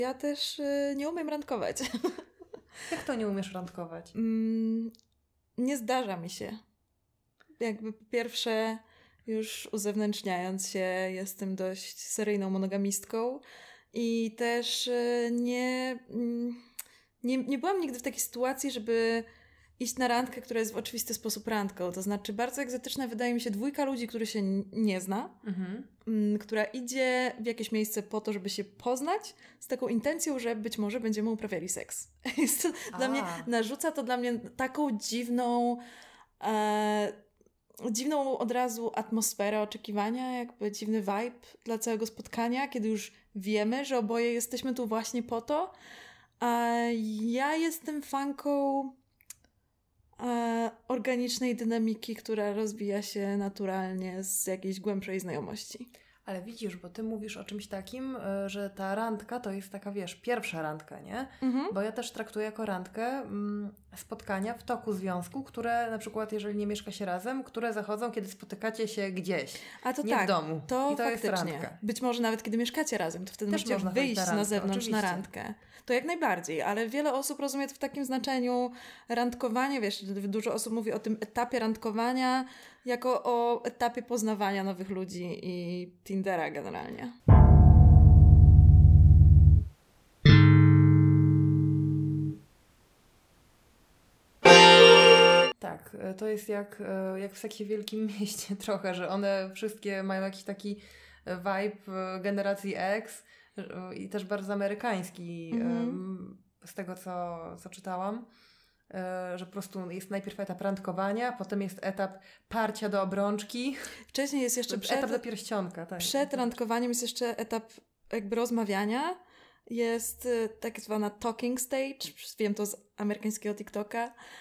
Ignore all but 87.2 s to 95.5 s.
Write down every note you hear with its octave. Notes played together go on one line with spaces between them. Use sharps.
F#1 D2 G#2 D3
G#2 D3
F3 C4 G4 A#4 D5 F7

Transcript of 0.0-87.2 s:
ja też y, nie umiem randkować. Jak to nie umiesz randkować? Mm, nie zdarza mi się. Jakby po pierwsze, już uzewnętrzniając się, jestem dość seryjną monogamistką i też y, nie, mm, nie, nie byłam nigdy w takiej sytuacji, żeby iść na randkę, która jest w oczywisty sposób randką. To znaczy, bardzo egzotyczna wydaje mi się dwójka ludzi, który się nie zna, Mhm. mm, która idzie w jakieś miejsce po to, żeby się poznać, z taką intencją, że być może będziemy uprawiali seks. Jest to dla mnie, narzuca to dla mnie taką dziwną, e, dziwną od razu atmosferę oczekiwania, jakby dziwny vibe dla całego spotkania, kiedy już wiemy, że oboje jesteśmy tu właśnie po to. A ja jestem fanką e, organicznej dynamiki, która rozwija się naturalnie z jakiejś głębszej znajomości. Ale widzisz, bo ty mówisz o czymś takim, e, że ta randka to jest taka, wiesz, pierwsza randka, nie? Mhm. Bo ja też traktuję jako randkę mm, spotkania w toku związku, które na przykład, jeżeli nie mieszka się razem, które zachodzą, kiedy spotykacie się gdzieś, A to nie tak, w domu. to I to jest faktycznie. randka. Być może nawet kiedy mieszkacie razem, to wtedy Też możecie można wyjść na na, randkę, zewnątrz na oczywiście. randkę. To jak najbardziej, ale wiele osób rozumie to w takim znaczeniu randkowanie, wiesz, dużo osób mówi o tym etapie randkowania jako o etapie poznawania nowych ludzi i Tindera generalnie.